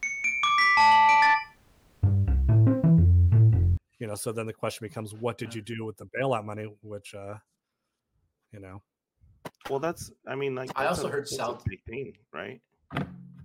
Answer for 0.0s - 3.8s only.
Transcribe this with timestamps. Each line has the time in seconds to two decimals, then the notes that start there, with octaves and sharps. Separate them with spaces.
0.03 C#7
0.24 D7
0.43 D6
0.58 B6
0.77 A5
0.91 F#7
1.09 D7
1.22 A6
2.03 G2
2.27 C2
2.49 A2
2.67 C4
2.84 E3
2.98 F2
3.32 A2
3.52 F1